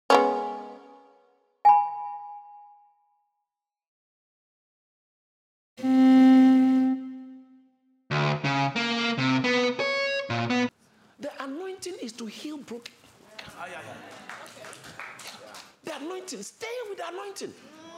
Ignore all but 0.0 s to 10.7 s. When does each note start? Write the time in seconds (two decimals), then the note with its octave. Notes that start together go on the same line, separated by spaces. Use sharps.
0.10 G#3 B3 C#4
1.65 G#5 B5
5.83 C4
8.11 D2
8.44 C#3
8.76 A#3
9.18 C3
9.44 B3
9.80 C#5
10.30 A#2
10.50 B3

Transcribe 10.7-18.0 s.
The anointing is to heal broken. The anointing, stay with the anointing.